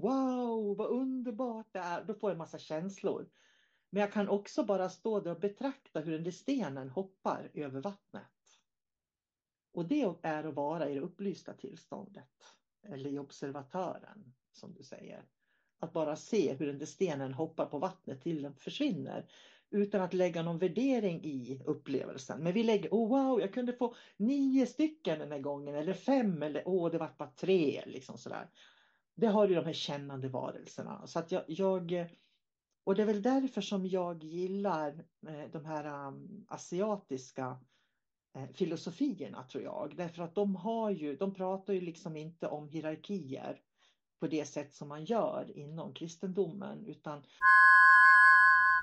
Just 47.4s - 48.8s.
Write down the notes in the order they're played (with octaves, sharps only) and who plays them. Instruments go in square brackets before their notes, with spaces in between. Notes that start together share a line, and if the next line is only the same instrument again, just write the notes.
[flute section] C6 F#6 G#6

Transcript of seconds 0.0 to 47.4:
wow, vad underbart det är, då får jag en massa känslor. Men jag kan också bara stå där och betrakta hur den där stenen hoppar över vattnet. Och det är att vara i det upplysta tillståndet eller i observatören som du säger. Att bara se hur den där stenen hoppar på vattnet till den försvinner utan att lägga någon värdering i upplevelsen. Men vi lägger, oh wow, jag kunde få nio stycken den här gången eller fem eller åh, oh, det var bara tre liksom sådär. Det har ju de här kännande varelserna så att jag, jag och det är väl därför som jag gillar eh, de här um, asiatiska eh, filosofierna tror jag. Därför att de har ju, de pratar ju liksom inte om hierarkier på det sätt som man gör inom kristendomen, utan